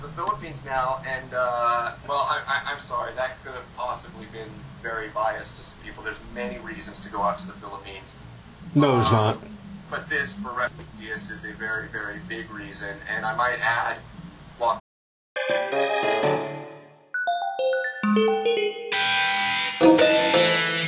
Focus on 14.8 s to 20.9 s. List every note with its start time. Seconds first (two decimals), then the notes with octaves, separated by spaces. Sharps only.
15.36 C5 D5 G#5
15.49 G3 G4
15.72 C#3 D#5 G#5
15.90 G#4
16.03 A2 G#4
16.23 D3 F#3 D5
17.14 F#6
17.27 F5
17.42 G5
17.59 C5
17.73 F#6
17.84 A6
18.03 G#3
18.16 A4
18.28 G5
18.45 A#4
18.57 G#4
18.92 B4 G5
19.81 E3 F3 D#4
19.99 F#2 B4 D#5 A5
20.34 E3 F3 A3